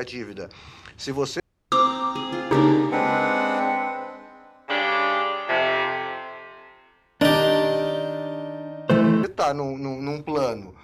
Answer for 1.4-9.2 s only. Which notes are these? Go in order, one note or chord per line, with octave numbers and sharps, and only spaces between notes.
C4 A#5 D6
G#4
F4
C#3 A#3 D4 D#4 G4
G#3 C4 D4 B4 F#5
C#3 G#3 D4 G4
F2 C3
D#3 D4 G4
E3 A3 C5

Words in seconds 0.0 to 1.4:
a dívida. Se você